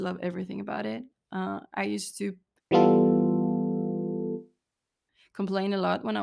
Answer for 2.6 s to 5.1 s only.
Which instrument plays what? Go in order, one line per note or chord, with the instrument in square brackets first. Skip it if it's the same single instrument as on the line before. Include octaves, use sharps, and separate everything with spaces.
[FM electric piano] E3 G3 B3 F4 A4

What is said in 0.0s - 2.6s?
love everything about it. Uh, I used to